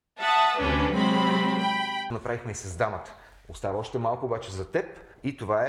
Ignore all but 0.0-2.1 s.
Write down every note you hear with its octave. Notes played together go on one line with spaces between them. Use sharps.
E5 F#5 A5 D#6
D2 C3 C#4 D4 B4
C3 F#3 G#3 C4 B5
G5 B5